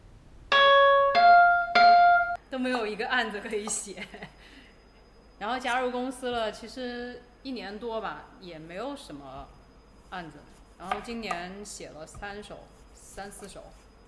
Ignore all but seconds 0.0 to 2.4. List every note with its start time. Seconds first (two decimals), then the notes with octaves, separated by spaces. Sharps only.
0.52 C#5
1.15 F5
1.75 F5